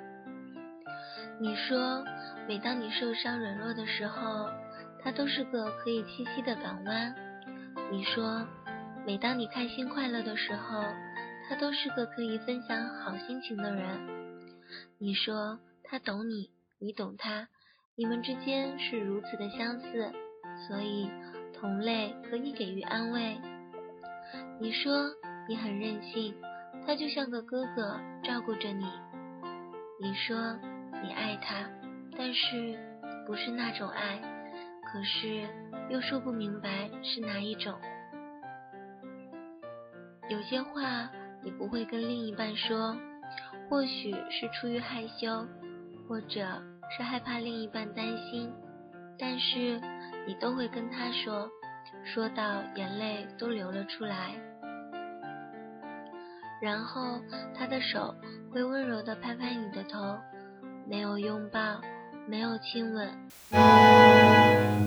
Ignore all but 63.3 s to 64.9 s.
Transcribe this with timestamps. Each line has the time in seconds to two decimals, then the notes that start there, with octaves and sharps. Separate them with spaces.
63.54 G#2 B2 A3 B4 G#5